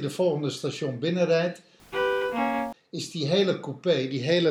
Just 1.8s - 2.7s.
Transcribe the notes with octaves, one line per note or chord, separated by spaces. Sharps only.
G4 B4
A#3 C#4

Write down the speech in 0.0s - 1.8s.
de volgende station binnenrijdt,